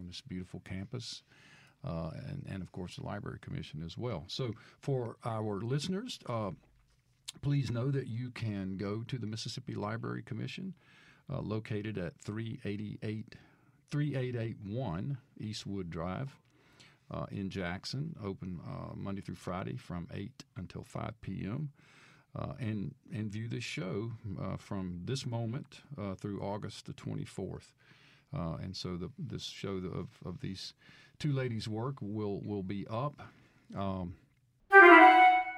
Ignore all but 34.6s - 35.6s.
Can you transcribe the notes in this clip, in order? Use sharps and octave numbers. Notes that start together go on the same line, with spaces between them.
G4
F4
E4
F#5